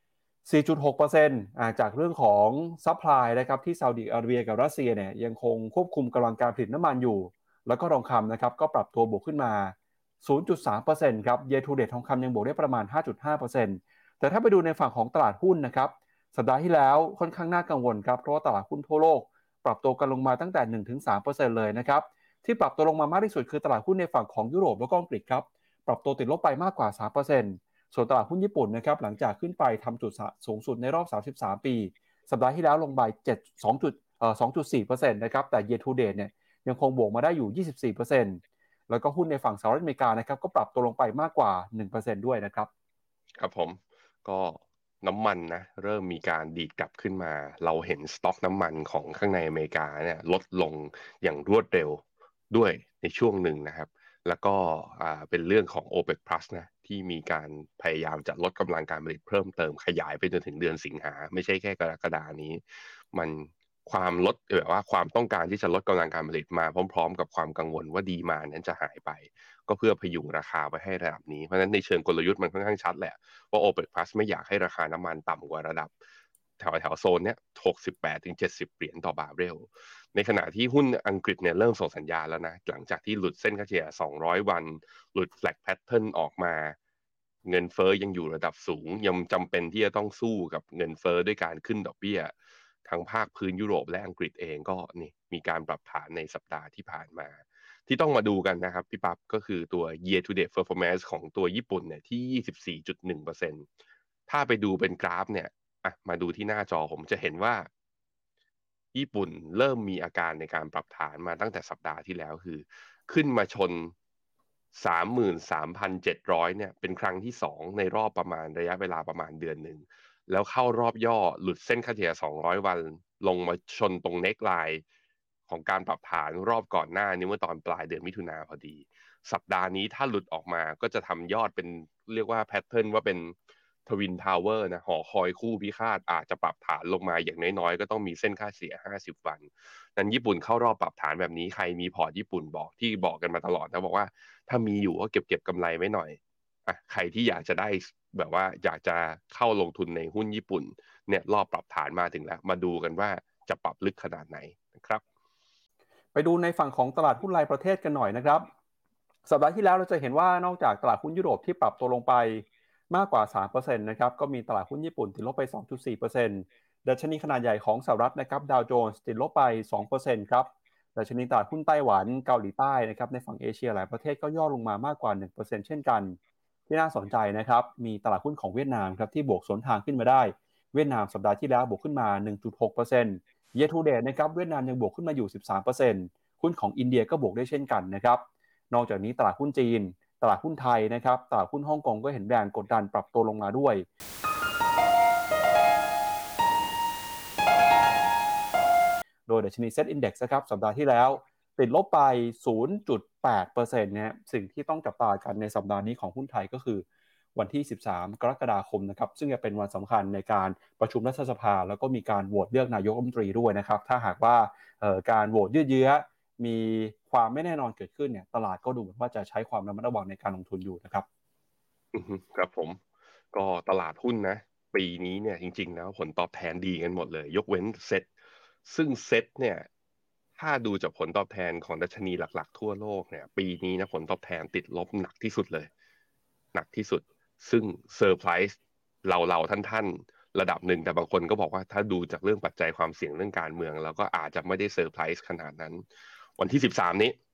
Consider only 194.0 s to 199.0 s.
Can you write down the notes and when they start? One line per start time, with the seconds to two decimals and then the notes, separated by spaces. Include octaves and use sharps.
194.24 D#6
194.42 F6
194.60 A#5
194.78 F5
195.31 D#5
195.44 F5
195.55 G#5
196.39 A#5
197.38 G#5
197.47 F5
197.59 G#5
197.71 A#5
197.83 G#5
198.54 F5